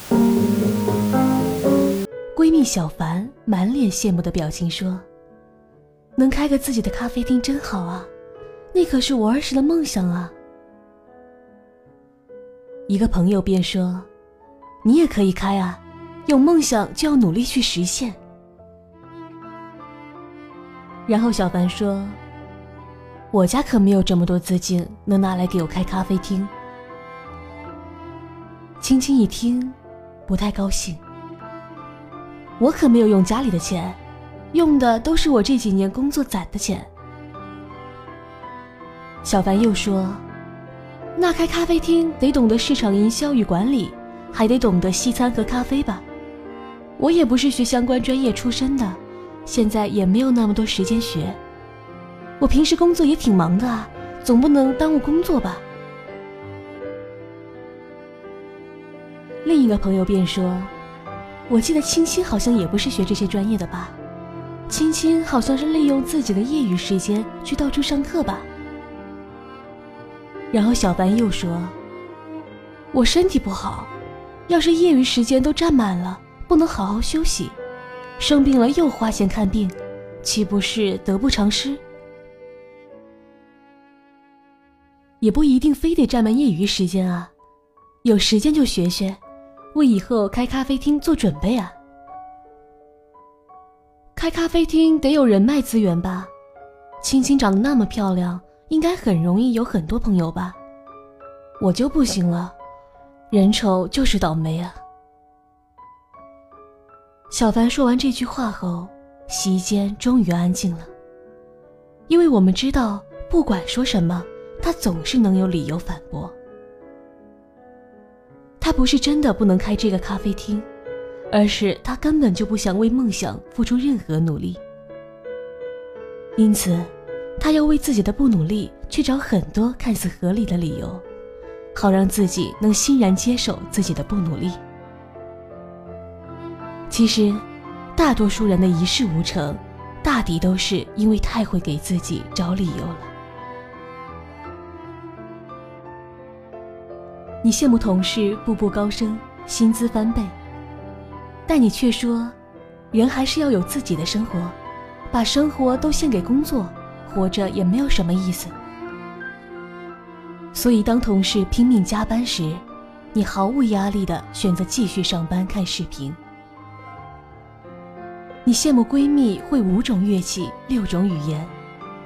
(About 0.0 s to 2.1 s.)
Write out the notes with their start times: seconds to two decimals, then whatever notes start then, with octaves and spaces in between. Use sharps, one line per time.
0.11 G3 A#3
0.37 G#2
0.62 G#2
0.88 G#2
1.13 D#3 C4
1.39 F2
1.64 G3 C#4